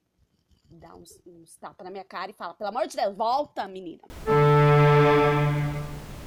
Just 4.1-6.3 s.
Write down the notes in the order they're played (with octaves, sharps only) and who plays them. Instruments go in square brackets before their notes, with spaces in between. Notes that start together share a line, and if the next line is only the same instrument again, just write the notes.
[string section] D3 [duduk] A4